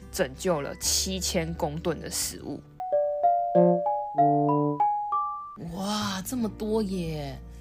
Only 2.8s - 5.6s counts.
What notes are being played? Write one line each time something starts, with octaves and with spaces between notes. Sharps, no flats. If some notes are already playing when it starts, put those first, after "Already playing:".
Already playing: F#5
D5
F5
F3 D5
G#5
D3 F5
B5
G#5
D6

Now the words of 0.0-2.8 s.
拯救了七千公吨的食物，